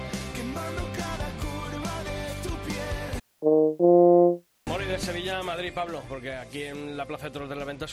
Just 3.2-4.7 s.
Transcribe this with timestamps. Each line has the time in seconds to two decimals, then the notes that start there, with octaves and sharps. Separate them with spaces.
3.44 D#3
3.80 F3